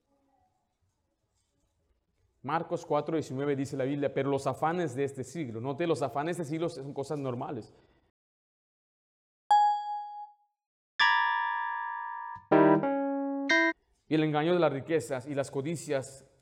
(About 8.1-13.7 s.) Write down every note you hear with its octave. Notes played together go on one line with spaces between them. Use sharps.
G#5
A#5 B5 D6 G#6 A6
D#3 G3 D#4 E4
C#4
E4 G6 A#6 C7